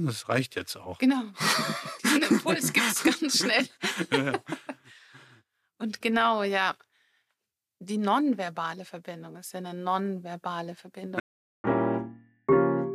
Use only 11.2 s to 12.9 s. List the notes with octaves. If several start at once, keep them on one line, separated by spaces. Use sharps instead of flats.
A#2 G3 A#3 C#4 E4
C#3 F3 A#3 C#4 F4 G4